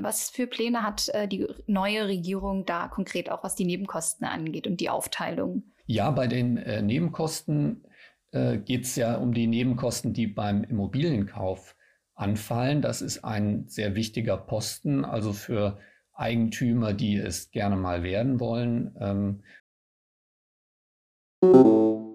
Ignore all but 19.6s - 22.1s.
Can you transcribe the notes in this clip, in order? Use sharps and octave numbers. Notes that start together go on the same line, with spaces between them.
F#3
C3
A2